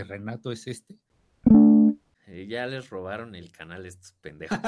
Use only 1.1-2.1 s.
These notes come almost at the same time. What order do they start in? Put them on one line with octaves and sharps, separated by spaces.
B3 A3 D4